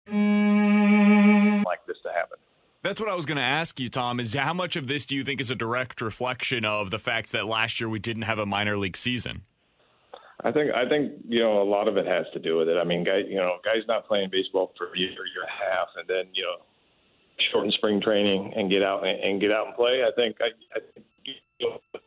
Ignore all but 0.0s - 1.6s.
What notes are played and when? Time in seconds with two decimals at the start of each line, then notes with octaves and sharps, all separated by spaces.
0.11 G#3